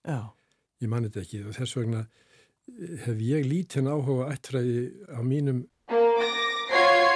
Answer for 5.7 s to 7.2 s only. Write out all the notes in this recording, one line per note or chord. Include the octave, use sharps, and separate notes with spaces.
A#3
D6 A#6
F4 F#4 C#5 G#6 C7